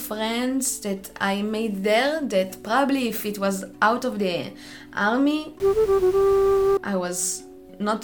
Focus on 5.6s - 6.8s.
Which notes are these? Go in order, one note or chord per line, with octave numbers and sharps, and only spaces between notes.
G4
A4
G4
F#4
G4